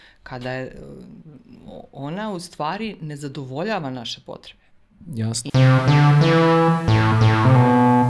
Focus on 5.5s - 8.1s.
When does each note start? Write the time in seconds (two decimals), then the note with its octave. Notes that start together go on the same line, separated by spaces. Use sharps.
5.54 C3
5.88 D3
6.21 E3
6.88 A2
7.21 A2
7.45 C3
7.55 B2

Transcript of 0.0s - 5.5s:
kada je, uh, ona u stvari ne zadovoljava naše potrebe. Jasno.